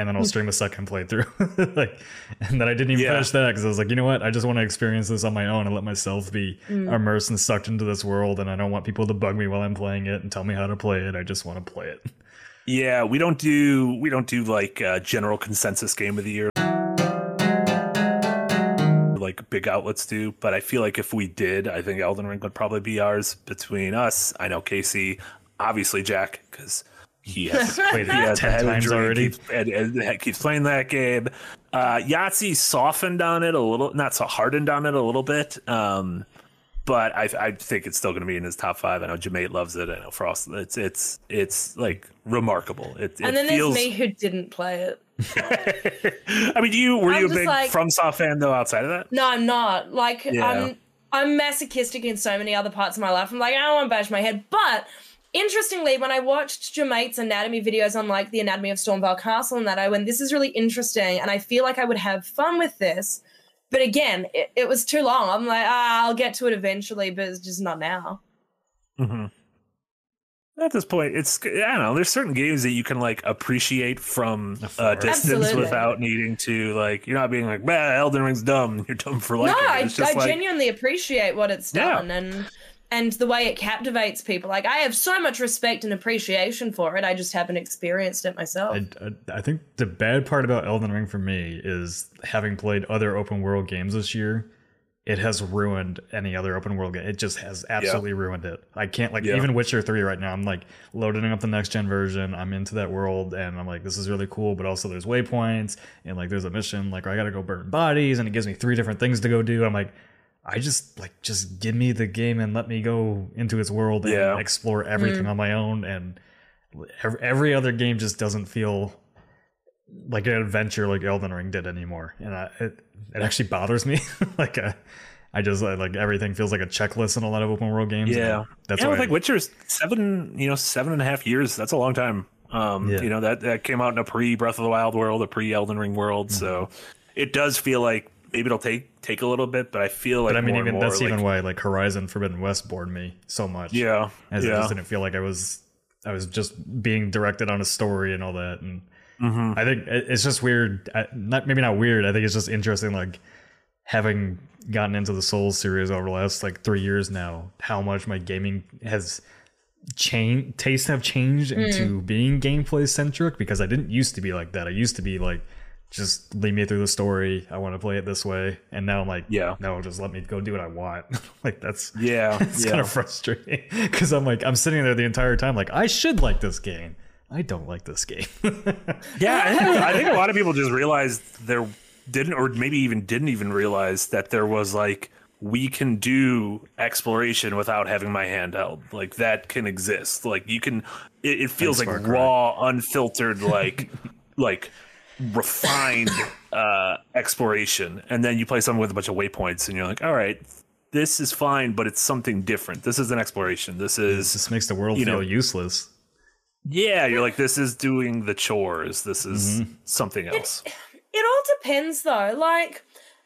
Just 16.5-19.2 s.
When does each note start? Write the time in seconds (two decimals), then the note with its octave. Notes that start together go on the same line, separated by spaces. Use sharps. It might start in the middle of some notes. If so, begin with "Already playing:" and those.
16.56 E3 F#3
16.98 F3 G3
17.39 F#3 G#3
17.67 F3 G3
17.95 F#3 G#3
18.22 G3 A3
18.49 F#3 G#3
18.78 D#3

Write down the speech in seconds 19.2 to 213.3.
like big outlets do, but I feel like if we did, I think Elden Ring would probably be ours between us. I know Casey, obviously Jack, because he has played he has ten times already. Keeps, and, and, keeps playing that game. Uh, Yahtzee softened on it a little, not so hardened on it a little bit. Um, but I, I think it's still going to be in his top five. I know Jemate loves it. I know Frost. It's it's it's like remarkable. It, and then feels... there's me who didn't play it. I mean, do you were I'm you a big like, FromSoft fan though? Outside of that, no, I'm not. Like, yeah. I'm I'm masochistic in so many other parts of my life. I'm like, I don't want to bash my head, but Interestingly, when I watched Jemate's anatomy videos on like the anatomy of Stormveil Castle and that, I went, this is really interesting. And I feel like I would have fun with this. But again, it, it was too long. I'm like, ah, I'll get to it eventually, but it's just not now. Mm-hmm. At this point, it's I don't know. There's certain games that you can like appreciate from a distance Absolutely. without needing to like. You're not being like, "Man, Elden Ring's dumb." You're dumb for liking no, it. No, I, I like, genuinely appreciate what it's done, yeah. and and the way it captivates people. Like I have so much respect and appreciation for it. I just haven't experienced it myself. I, I, I, think the bad part about Elden Ring for me is having played other open world games this year. It has ruined any other open world game. It just has absolutely yeah. ruined it. I can't like yeah. even Witcher three right now. I'm like loading up the next gen version. I'm into that world, and I'm like, this is really cool. But also, there's waypoints, and like there's a mission like I got to go burn bodies, and it gives me three different things to go do. I'm like, I just like just give me the game and let me go into its world and yeah. explore everything mm. on my own. And every, every other game just doesn't feel like an adventure like Elden Ring did anymore, and I, it it actually bothers me. like a, uh, I just like everything feels like a checklist in a lot of open world games. Yeah, that's yeah. Why like Witcher's seven, you know, seven and a half years. That's a long time. Um, yeah. you know that that came out in a pre Breath of the Wild world, a pre Elden Ring world. Mm-hmm. So it does feel like maybe it'll take take a little bit, but I feel like. But I mean, even that's like, even why like Horizon Forbidden West bored me so much. Yeah, as yeah. I just didn't feel like I was I was just being directed on a story and all that, and mm-hmm. I think it's just weird. Not maybe not weird. I think it's just interesting, like having gotten into the Souls series over the last like three years now, how much my gaming has changed, tastes have changed mm. into being gameplay centric because I didn't used to be like that. I used to be like, just lead me through the story. I want to play it this way. And now I'm like, yeah, no, just let me go do what I want. like that's yeah, it's yeah. kind of frustrating because I'm like, I'm sitting there the entire time, like I should like this game. I don't like this game. yeah, I think, a lot of people just realized there didn't, or maybe even didn't even realize that there was like we can do exploration without having my hand held. Like that can exist. Like you can. It, it feels Thanks, like raw, unfiltered, like like refined uh, exploration, and then you play something with a bunch of waypoints, and you're like, all right, this is fine, but it's something different. This is an exploration. This is this makes the world you feel know, useless. Yeah, you're like, this is doing the chores. This is mm-hmm. something else. It, it all depends, though. Like,